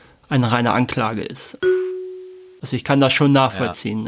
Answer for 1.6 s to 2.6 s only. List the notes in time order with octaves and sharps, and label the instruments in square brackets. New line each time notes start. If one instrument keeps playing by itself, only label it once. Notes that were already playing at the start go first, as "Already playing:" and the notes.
[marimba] F#4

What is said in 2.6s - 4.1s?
Also ich kann das schon nachvollziehen.